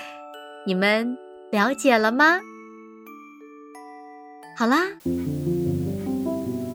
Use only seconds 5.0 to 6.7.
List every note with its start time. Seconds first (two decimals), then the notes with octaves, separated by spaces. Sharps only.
5.05 F2
5.26 D3
5.46 F3
5.66 G1
5.86 G3
6.06 C4
6.26 E4
6.45 B2